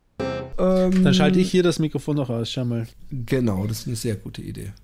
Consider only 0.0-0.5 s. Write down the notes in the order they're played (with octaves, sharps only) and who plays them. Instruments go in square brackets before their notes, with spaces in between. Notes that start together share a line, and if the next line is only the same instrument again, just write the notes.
[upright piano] E2 C3 G3 [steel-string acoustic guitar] C4